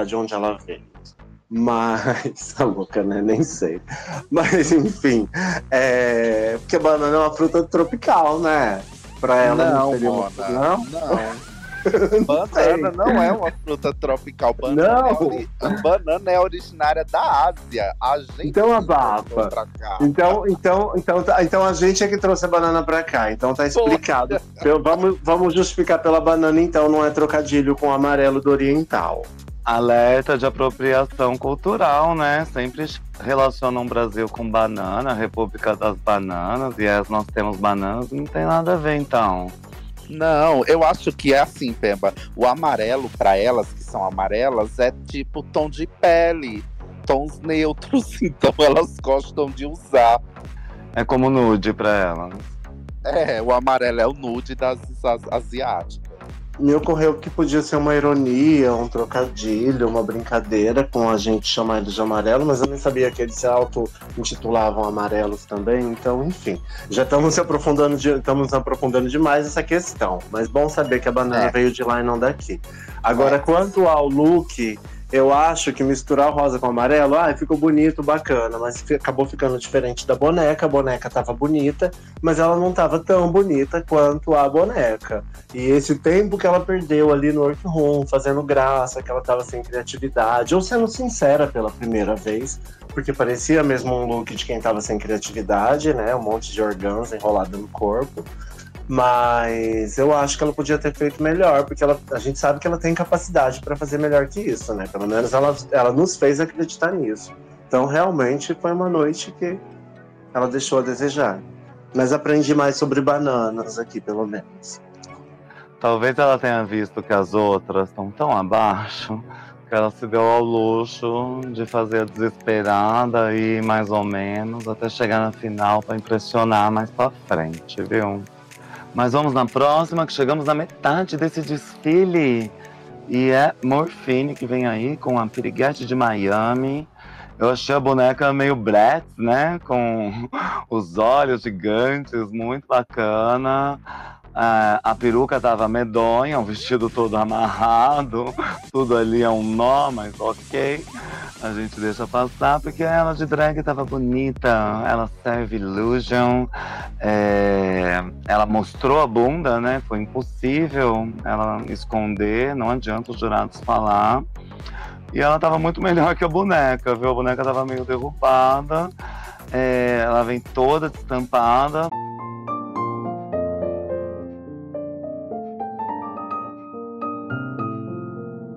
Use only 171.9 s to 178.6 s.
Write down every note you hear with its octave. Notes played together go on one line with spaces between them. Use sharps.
A#2 A5
A#2 C6
D4 D6
A#2 C6
F3 F5
F2 D#5
F3 D5
F3 C5
C4
D3
D3 D5
C4 D#5
A3 F5
A3 G5
A5
D4 A#5
D6
D4 D#6
D#6
D4
A#3
D4 D#6
C3 F6
A2 D#6
F3
A#3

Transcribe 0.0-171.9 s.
de onde ela veio. Mas. A louca, né? Nem sei. Mas, enfim. É... Porque a banana é uma fruta tropical, né? Pra ela não, Não, seria uma Mona. Não? Não. Banana não é uma fruta tropical. Banana, Não. É, banana é originária da Ásia. A gente Então abafa. Então, então, então, tá- então a gente é que trouxe a banana pra cá. Então tá explicado. Eu- vamos, vamos justificar pela banana, então, não é trocadilho com o amarelo do oriental. Alerta de apropriação cultural, né? Sempre relacionam o Brasil com banana, República das Bananas, e as nós temos bananas, não tem nada a ver então. Não, eu acho que é assim, Pemba. O amarelo pra elas, que são amarelas, é tipo tom de pele. Tons neutros, então elas gostam de usar. É como nude pra elas. É, o amarelo é o nude das as- asiáticas. Me ocorreu que podia ser uma ironia, um trocadilho, uma brincadeira com a gente chamar eles de amarelo, mas eu nem sabia que eles se auto-intitulavam amarelos também, então, enfim. Já estamos se aprofundando, de, estamos aprofundando demais essa questão. Mas bom saber que a banana É. veio de lá e não daqui. Agora, É. quanto ao look, eu acho que misturar o rosa com o amarelo, ah, ficou bonito, bacana, mas acabou ficando diferente da boneca. A boneca tava bonita, mas ela não tava tão bonita quanto a boneca. E esse tempo que ela perdeu ali no workroom, fazendo graça, que ela tava sem criatividade, ou sendo sincera pela primeira vez, porque parecia mesmo um look de quem tava sem criatividade, né? Um monte de organza enrolado no corpo. Mas eu acho que ela podia ter feito melhor, porque ela, a gente sabe que ela tem capacidade para fazer melhor que isso, né? Pelo menos ela, ela nos fez acreditar nisso. Então realmente foi uma noite que ela deixou a desejar. Mas aprendi mais sobre bananas aqui, pelo menos. Talvez ela tenha visto que as outras estão tão abaixo que ela se deu ao luxo de fazer a desesperada e mais ou menos até chegar na final pra impressionar mais pra frente, viu? Mas vamos na próxima, que chegamos na metade desse desfile. E é Morphine que vem aí com a Piriguete de Miami. Eu achei a boneca meio Bratz, né? Com os olhos gigantes, muito bacana. Ah, a peruca tava medonha, o vestido todo amarrado, tudo ali é um nó, mas ok. A gente deixa passar, porque ela de drag tava bonita, ela serve illusion, é, ela mostrou a bunda, né? Foi impossível ela esconder, não adianta os jurados falar. E ela tava muito melhor que a boneca, viu? A boneca tava meio derrubada. É, ela vem toda destampada,